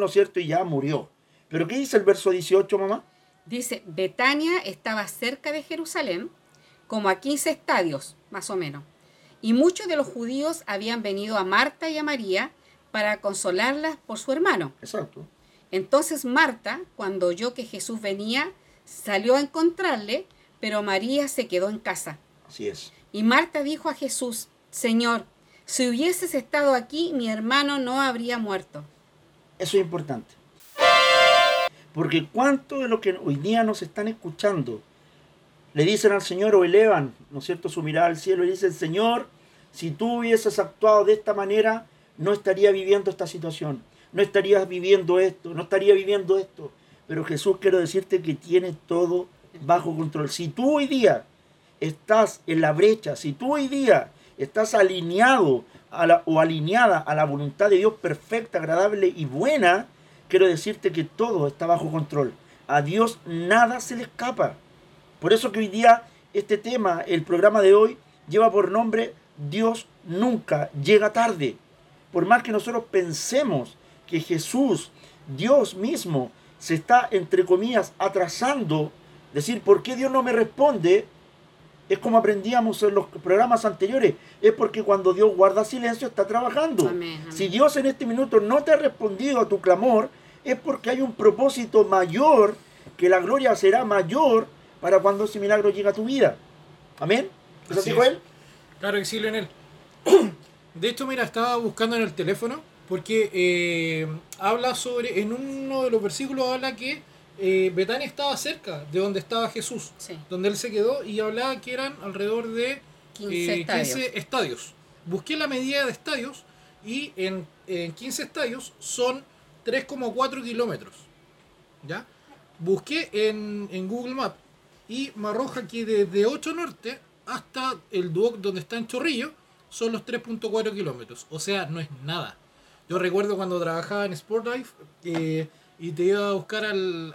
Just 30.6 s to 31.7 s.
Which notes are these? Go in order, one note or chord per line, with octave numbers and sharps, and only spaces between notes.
C5 D5 E5 F5